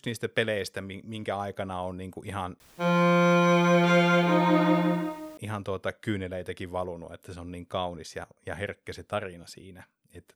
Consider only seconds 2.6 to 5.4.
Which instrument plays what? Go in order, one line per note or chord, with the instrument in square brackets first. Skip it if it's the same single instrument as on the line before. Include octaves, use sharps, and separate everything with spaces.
[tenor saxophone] F3
[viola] F5
D#4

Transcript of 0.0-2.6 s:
niistä peleistä, minkä aikana on niin kuin ihan,